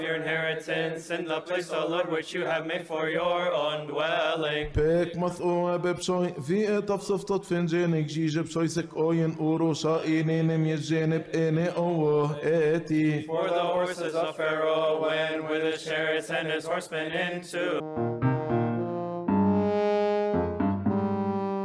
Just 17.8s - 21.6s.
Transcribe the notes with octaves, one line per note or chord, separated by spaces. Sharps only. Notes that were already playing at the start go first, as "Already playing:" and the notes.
Already playing: D#3
A#2
C3 D#3
A#2
F3
G2 G#3
F2
G2
G#2 G3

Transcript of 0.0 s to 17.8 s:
your inheritance, in the place, O Lord, which you have made for your own dwelling. بيك مثقوة ببشوي في اتفصف تطفن جينك جيجي بشوي سك اوين اورو شاينين يجينب اني اوه اتي For the horses of Pharaoh went with his chariots and his horsemen into